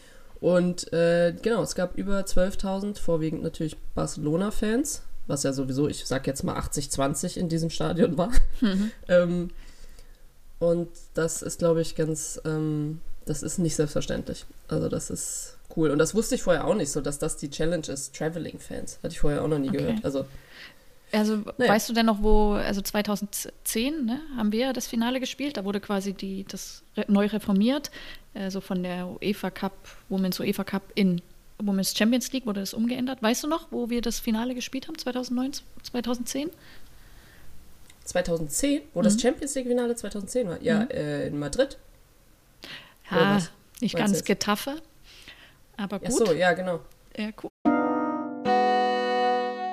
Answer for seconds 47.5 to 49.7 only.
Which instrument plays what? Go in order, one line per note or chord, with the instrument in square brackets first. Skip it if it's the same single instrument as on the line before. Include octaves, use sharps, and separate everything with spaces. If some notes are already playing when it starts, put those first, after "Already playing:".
[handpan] B3 D4 F5 [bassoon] D#4
[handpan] G#3 [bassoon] B3 [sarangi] F#4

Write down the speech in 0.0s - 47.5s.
Und äh, genau, es gab über 12.000, vorwiegend natürlich Barcelona-Fans, was ja sowieso, ich sag jetzt mal 80-20 in diesem Stadion war. ähm, und das ist, glaube ich, ganz, ähm, das ist nicht selbstverständlich. Also das ist cool. Und das wusste ich vorher auch nicht so, dass das die Challenge ist, Traveling-Fans. Hatte ich vorher auch noch nie Okay. gehört. Also Also Naja. weißt du denn noch, wo, also 2010 ne, haben wir das Finale gespielt, da wurde quasi die, das neu reformiert, also von der UEFA Cup, Women's UEFA Cup in Women's Champions League wurde das umgeändert. Weißt du noch, wo wir das Finale gespielt haben, 2009, 2010? 2010, wo das Champions League-Finale 2010 war. Ja, äh, in Madrid. Ja, was? nicht ganz? Getafe. Aber Ach gut. so, ja, genau. Ja, cool.